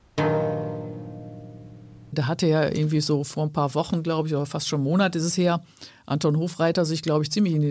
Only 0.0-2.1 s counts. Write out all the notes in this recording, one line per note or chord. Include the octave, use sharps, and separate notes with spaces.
G2 A#2 D#3 F3 F#3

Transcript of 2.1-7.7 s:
da hatte ja irgendwie so vor ein paar Wochen, glaube ich, oder fast schon Monat ist es her, Anton Hofreiter sich, glaube ich, ziemlich in die